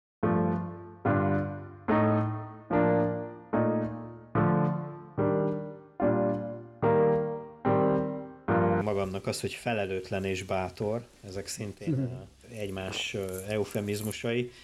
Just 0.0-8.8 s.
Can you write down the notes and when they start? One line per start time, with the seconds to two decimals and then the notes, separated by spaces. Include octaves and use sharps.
0.23 G2 F3 A3
1.05 G2 D3 G3 D4 F4
1.88 A2 A3 D#4
2.70 A2 F3 A#3 D4
3.53 A#2 A3 D#4
4.35 D3 F3 A3
5.18 D#3 G3 D4
6.00 A#2 G3 D4 F4
6.82 D#3 G3 A#3
7.65 D#3 G3 C4
8.48 G2 F3 A#3 F4